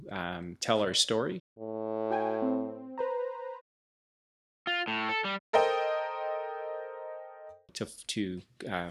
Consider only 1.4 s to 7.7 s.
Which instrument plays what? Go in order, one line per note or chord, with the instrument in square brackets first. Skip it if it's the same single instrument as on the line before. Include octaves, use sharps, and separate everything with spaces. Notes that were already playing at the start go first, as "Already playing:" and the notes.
[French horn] A2
[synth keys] F#4 G5 G#5
C4
B4 C5 A#5
[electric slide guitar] F4
A2
A4
G3
[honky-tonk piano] A4 A#4 C5 D#5 G5